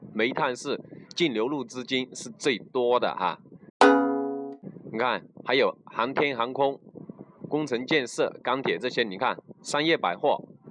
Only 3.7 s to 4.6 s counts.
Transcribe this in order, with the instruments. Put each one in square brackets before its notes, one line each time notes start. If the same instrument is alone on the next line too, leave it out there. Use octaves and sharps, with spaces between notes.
[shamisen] C#3 B3 G#4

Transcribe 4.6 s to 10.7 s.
你看还有航天航空、工程建设、钢铁这些，你看商业百货，